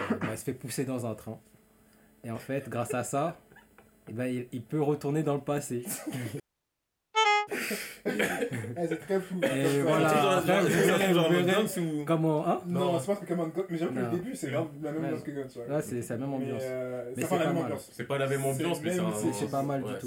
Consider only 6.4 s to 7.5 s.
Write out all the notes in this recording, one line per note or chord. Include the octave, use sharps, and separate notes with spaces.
A4
G#4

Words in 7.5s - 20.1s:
Eh, c'est très flou. Et voilà. Comment, hein? Non, c'est pas comme un mais que le Non. début, c'est la même Ouais. ambiance que God. Là, c'est c'est la même Mais, ambiance. euh, Mais c'est pas la pas même ambiance. C'est pas la même ambiance, mais c'est pas mal du tout.